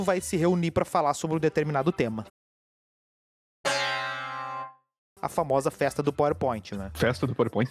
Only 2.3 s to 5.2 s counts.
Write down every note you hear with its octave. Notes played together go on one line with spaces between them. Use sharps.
C3 C4 C#4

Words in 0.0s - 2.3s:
vai se reunir para falar sobre um determinado tema.